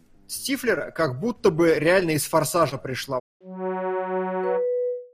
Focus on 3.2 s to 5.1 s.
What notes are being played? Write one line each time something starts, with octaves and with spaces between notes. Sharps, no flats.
F#3
B4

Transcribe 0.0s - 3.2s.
э, Стифлер как будто бы реально из «Форсажа» пришла.